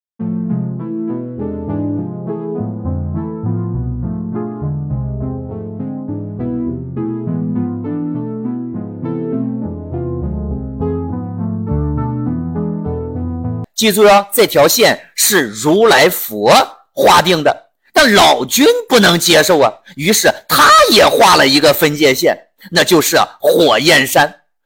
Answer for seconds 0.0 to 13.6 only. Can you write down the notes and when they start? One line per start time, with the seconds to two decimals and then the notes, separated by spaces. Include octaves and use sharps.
0.19 A2 F3 A3
0.49 C3 F3 G#3
0.79 E3 A3 E4
1.07 B2 B3 E4
1.37 E2 C3 G#3 D4 A4
1.67 G#2 E3 G#3 D4 G#4
1.96 C3 F3 G#3
2.25 E3 A3 E4 G#4
2.55 A2 F3 G#3 B3
2.84 F2 D3 G#3 C4
3.14 E3 A3 E4 A4
3.43 A2 F3 B3 F4
3.73 C2 B2 B3
4.02 G#2 F3 A3
4.31 B2 A3 D4 F4 G#4
4.61 E2 D3 G#3
4.90 C2 C3 G#3
5.20 E2 C3 G#3 C4
5.49 G#2 F3 A3
5.79 D3 G#3 C4
6.08 G#2 E3 G#3 D4
6.37 C2 B2 B3 E4
6.66 E2 C3 F3
6.96 B2 A3 E4 G#4
7.26 A2 E3 G#3 B3
7.55 G#2 F3 B3 F4
7.84 E3 B3 D4 A4
8.14 B2 A3 D4 A4
8.44 B2 B3 E4
8.73 G#2 F3 G#3 B3
9.02 C3 E3 B3 E4 A4
9.31 B2 A3 C4
9.61 F2 E3 G#3 D4
9.90 E2 C3 E3 B3 F4
10.20 D2 D3 F3 G#3
10.49 C2 C3 G#3 C4
10.79 F2 E3 A3 C4 G#4
11.09 G#2 F3 B3
11.37 G#2 F3 A3
11.66 D2 D3 A3 D4 A4
11.96 B2 A3 D4 A4
12.26 F2 E3 B3
12.55 E3 G#3 D4 G#4
12.84 E2 B2 B3 D4 A4
13.14 F2 E3 B3
13.43 A2 E3 B3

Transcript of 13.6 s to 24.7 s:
记住哟，这条线是如来佛划定的。但老君不能接受啊，于是他也画了一个分界线，那就是火焰山。